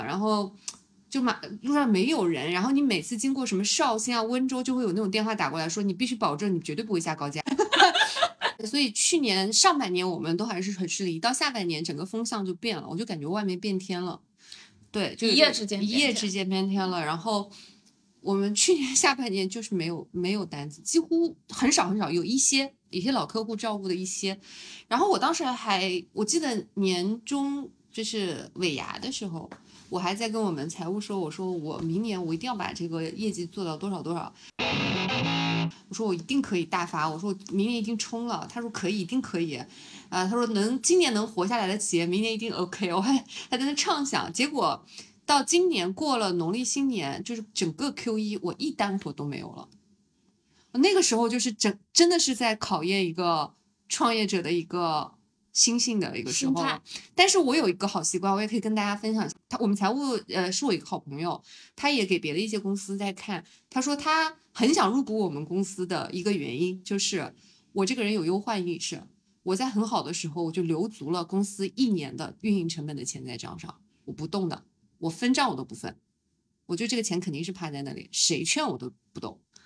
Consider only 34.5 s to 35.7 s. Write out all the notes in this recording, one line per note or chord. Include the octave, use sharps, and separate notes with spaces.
B3 G#4 A#4 C5 E5 G#5
C#3 F#3 G#3 A3 B3 C#4
F#3 F#4 G#4
B2 A#3 B3 A4 C5 G5
E3 C#4 G#5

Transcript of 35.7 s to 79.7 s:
我说我一定可以大发，我说我明年一定冲了。他说可以，一定可以。啊，他说能今年能活下来的企业，明年一定 OK。我还还在那畅想，结果。到今年过了农历新年，就是整个 Q 一我一单活都没有了。那个时候就是整真的是在考验一个创业者的一个心性的一个时候。但是我有一个好习惯，我也可以跟大家分享。他我们财务呃是我一个好朋友，他也给别的一些公司在看。他说他很想入股我们公司的一个原因，就是我这个人有忧患意识。我在很好的时候，我就留足了公司一年的运营成本的钱在账上，我不动的。我分账我都不分，我觉得这个钱肯定是趴在那里，谁劝我都不动。